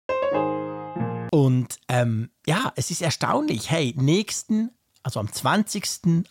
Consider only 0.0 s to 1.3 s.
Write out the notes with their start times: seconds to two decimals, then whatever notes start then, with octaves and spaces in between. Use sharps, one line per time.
0.09 C5
0.22 C#5
0.31 G#2 D#3 G#4 C5
0.96 A#2 F3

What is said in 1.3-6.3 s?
Und ähm, ja, es ist erstaunlich. Hey, nächsten also am 20.